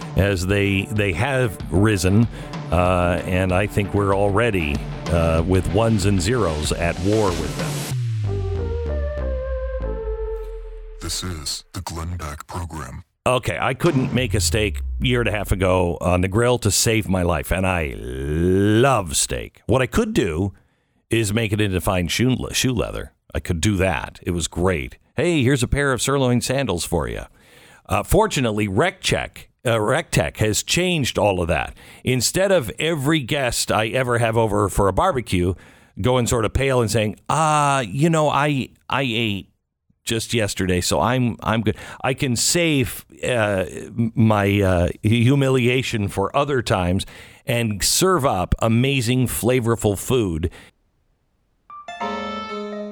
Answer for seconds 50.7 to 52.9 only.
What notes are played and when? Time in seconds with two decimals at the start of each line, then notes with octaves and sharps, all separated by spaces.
51.70 D6
51.88 F5 A5
52.01 D#2 G#2 G3 A4 F5 A#5 C6
52.49 G#3
52.73 D#5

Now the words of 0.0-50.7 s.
as they they have risen, uh, and I think we're already uh, with ones and zeros at war with them. This is the Glenn Beck Program. Okay, I couldn't make a steak year and a half ago on the grill to save my life, and I love steak. What I could do is make it into fine shoe, shoe leather. I could do that. It was great. Hey, here's a pair of sirloin sandals for you. Uh, fortunately, RecCheck, uh, Recteq has changed all of that. Instead of every guest I ever have over for a barbecue going sort of pale and saying, "Ah, you know, I I ate just yesterday, so I'm I'm good. I can save uh, my uh, humiliation for other times and serve up amazing, flavorful food